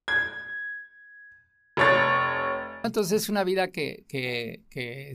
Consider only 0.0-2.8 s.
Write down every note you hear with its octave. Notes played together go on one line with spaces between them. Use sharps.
G#6
F1 C#5 A6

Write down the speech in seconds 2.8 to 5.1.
Entonces es una vida que, que, que,